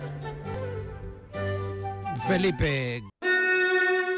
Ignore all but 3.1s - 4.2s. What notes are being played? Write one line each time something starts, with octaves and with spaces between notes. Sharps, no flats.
F#4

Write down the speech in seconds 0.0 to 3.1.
Felipe,